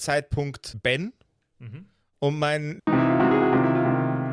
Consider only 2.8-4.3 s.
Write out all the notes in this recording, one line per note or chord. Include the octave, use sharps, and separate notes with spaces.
E3 D#4
C3
E4
F4
C3 E3 F#4
G#4
F#4
C3 D#3 F4
E4
F4
C3 D#3